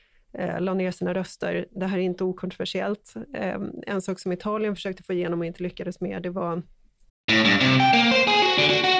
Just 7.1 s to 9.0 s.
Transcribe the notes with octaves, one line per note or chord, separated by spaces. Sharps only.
A2
G2
C3
G5
A#3
C5
G#4
F#4
D3
F#4
F#4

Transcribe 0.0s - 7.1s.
eh, la ner sina röster. Det här är inte okontroversiellt. Eh, en sak som Italien försökte få igenom och inte lyckades med, det var,